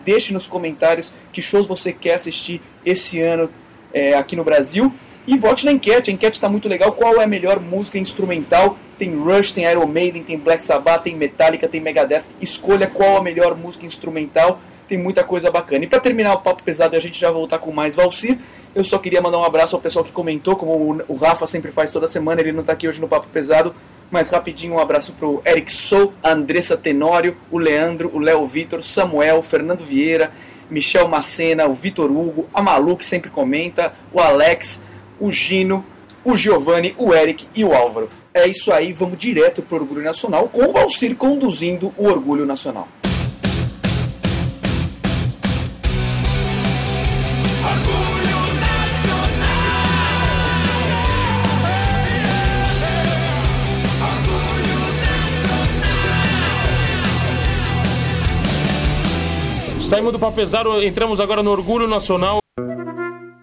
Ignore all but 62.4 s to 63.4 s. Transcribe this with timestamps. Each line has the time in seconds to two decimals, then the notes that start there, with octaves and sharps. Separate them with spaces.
62.58 B2
62.68 E5
62.77 F4
62.86 E4
62.96 F4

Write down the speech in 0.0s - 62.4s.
Deixe nos comentários que shows você quer assistir esse ano é, aqui no Brasil. E vote na enquete, a enquete está muito legal. Qual é a melhor música instrumental? Tem Rush, tem Iron Maiden, tem Black Sabbath, tem Metallica, tem Megadeth. Escolha qual a melhor música instrumental. Tem muita coisa bacana. E para terminar o papo pesado a gente já voltar com mais Valcir, eu só queria mandar um abraço ao pessoal que comentou, como o Rafa sempre faz toda semana, ele não está aqui hoje no papo pesado. Mas rapidinho um abraço pro Eric Sou, a Andressa Tenório, o Leandro, o Léo Vitor, Samuel, Fernando Vieira, Michel Macena, o Vitor Hugo, a Malu que sempre comenta, o Alex, o Gino, o Giovanni, o Eric e o Álvaro. É isso aí, vamos direto pro Orgulho Nacional com o Valcir conduzindo o Orgulho Nacional. Saímos do Papo Pesado, entramos agora no Orgulho Nacional.